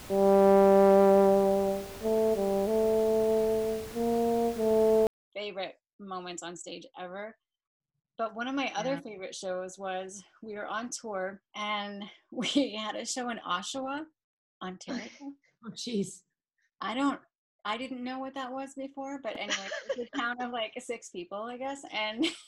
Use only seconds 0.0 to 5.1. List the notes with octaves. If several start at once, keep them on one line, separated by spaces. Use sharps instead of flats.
G3
A3
G3
A3
A#3
A3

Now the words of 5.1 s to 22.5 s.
favorite, moments on stage ever. But one of my other Yeah. favorite shows was we were on tour and we had a show in Oshawa, Ontario. Oh jeez. I don't, I didn't know what that was before, but anyway, it's a town of like six people, I guess. And